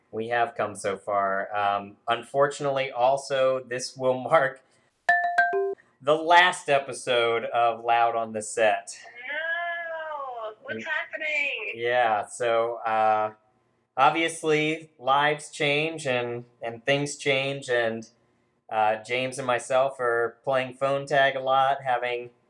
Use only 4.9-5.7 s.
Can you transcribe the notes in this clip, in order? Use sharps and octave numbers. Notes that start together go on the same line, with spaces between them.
F5 A6
F5
F5 G6
G4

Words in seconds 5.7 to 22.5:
the last episode of Loud on the Set. What's happening? Yeah, so uh, obviously lives change and, and things change, and uh, James and myself are playing phone tag a lot, having